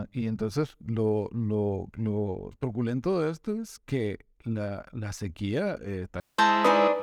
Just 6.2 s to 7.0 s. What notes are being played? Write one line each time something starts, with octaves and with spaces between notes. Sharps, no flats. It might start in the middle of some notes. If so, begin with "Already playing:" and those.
G#3 E4 C5 A5 A#5
D4 D#4 B4 G#5 D#6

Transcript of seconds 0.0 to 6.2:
y entonces lo, lo, lo truculento de esto es que la, la sequía eh, está